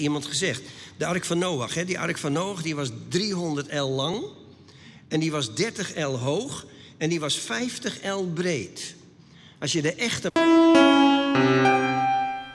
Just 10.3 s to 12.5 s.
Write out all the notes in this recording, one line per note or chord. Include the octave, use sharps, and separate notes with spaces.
E4
C#4
C3
G5